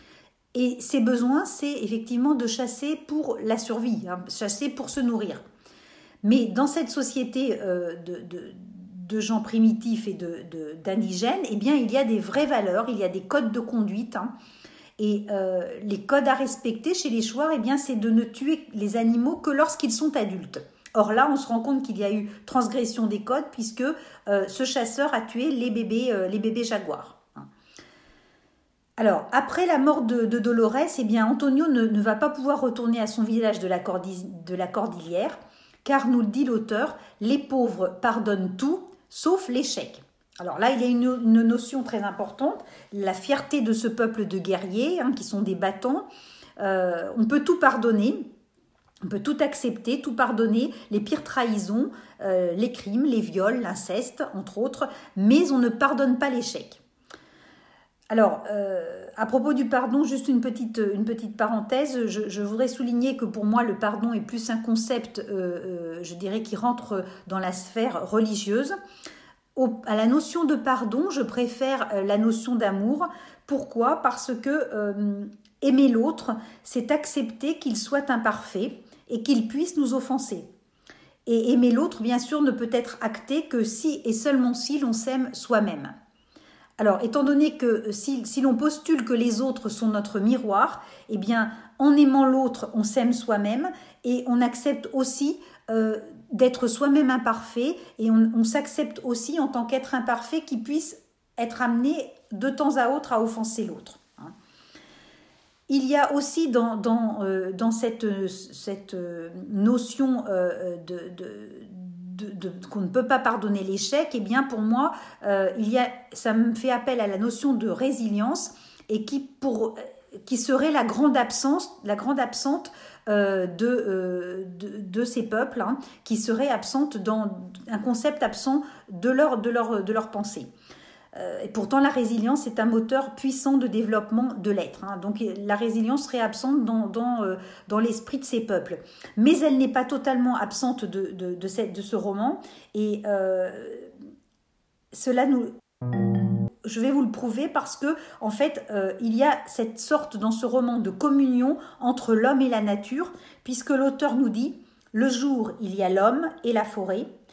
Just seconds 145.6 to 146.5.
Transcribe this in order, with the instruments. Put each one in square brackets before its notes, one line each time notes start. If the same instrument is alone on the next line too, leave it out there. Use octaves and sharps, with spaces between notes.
[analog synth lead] B2
[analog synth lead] A#2 [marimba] G3
[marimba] F#3